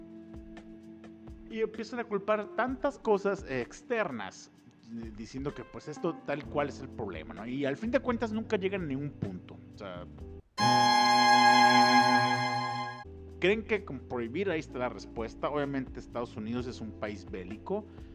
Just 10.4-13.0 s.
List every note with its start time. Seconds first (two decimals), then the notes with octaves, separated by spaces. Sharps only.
10.57 B2 G#5 C6